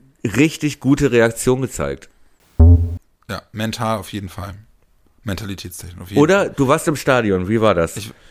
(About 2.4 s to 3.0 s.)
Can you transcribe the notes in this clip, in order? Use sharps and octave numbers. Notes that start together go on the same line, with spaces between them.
E2
F2